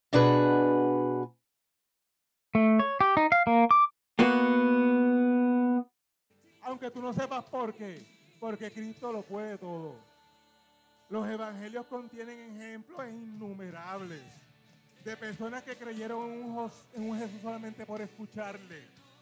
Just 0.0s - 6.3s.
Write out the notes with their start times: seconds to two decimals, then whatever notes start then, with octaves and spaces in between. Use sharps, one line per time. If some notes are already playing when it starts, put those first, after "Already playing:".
0.13 B2 D4 F#4 G#4 B4
2.55 A3
2.79 C#5
3.01 G4
3.17 D#4
3.32 F5
3.47 A#3
3.71 D6
4.19 A#3 B3 F#4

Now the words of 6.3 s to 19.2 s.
aunque tú no sepas por qué, porque Cristo lo puede todo. Los evangelios contienen ejemplos innumerables de personas que creyeron en un, Jesús solamente por escucharle.